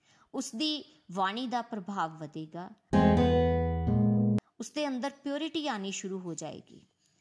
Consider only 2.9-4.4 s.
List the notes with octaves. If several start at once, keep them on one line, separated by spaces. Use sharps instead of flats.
E2 G#3 A3 C4
B3
A#2 G#3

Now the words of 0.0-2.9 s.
ਉਸ ਦੀ ਬਾਣੀ ਦਾ ਪ੍ਰਭਾਵ ਵਧੇਗਾ